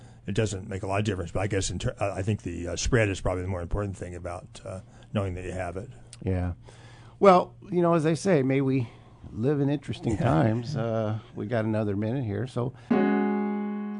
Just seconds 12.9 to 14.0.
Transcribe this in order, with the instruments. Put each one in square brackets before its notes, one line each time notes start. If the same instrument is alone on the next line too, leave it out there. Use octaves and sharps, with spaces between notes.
[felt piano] G#3 C#4 F#4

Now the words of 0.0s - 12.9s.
it doesn't make a lot of difference. But I guess ter- I think the uh, spread is probably the more important thing about uh, knowing that you have it. Yeah. Well, you know, as I say, may we live in interesting yeah. times. Uh, we got another minute here, so